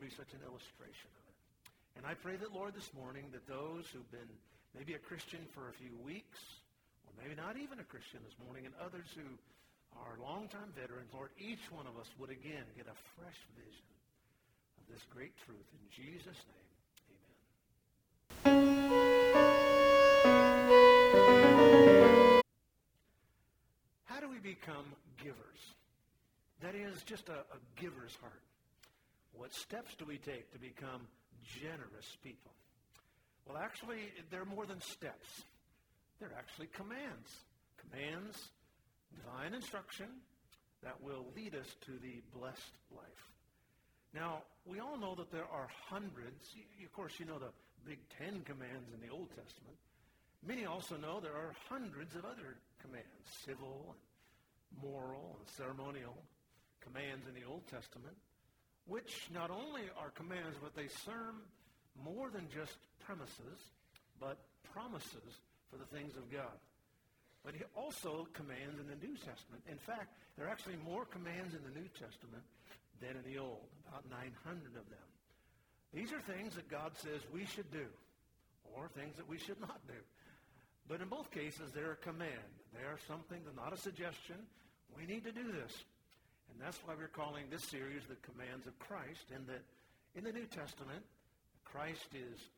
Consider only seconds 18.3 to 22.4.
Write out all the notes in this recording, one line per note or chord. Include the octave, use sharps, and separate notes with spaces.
C#4
B4
D4 C#5
B3
B4
G3 B4
B3
C#4
D4 A#4
C#4
G3
A#3 B4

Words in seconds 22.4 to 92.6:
How do we become givers? That is just a, a giver's heart. What steps do we take to become generous people? Well, actually, they're more than steps. They're actually commands. Commands, divine instruction that will lead us to the blessed life. Now, we all know that there are hundreds. Of course, you know the big Ten Commands in the Old Testament. Many also know there are hundreds of other commands, civil, and moral, and ceremonial commands in the Old Testament, which not only are commands, but they serve more than just premises, but promises for the things of God. But he also commands in the New Testament. In fact, there are actually more commands in the New Testament than in the Old, about 900 of them. These are things that God says we should do, or things that we should not do. But in both cases, they're a command. They are something, they're not a suggestion. We need to do this. And that's why we're calling this series the commands of Christ, in that in the New Testament, Christ is